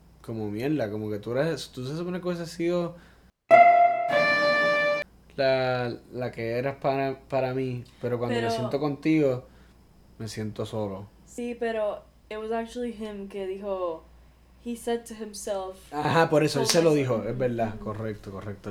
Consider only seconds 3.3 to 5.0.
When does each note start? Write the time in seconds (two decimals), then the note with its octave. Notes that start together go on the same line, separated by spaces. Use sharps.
3.51 E5 F5
4.10 D5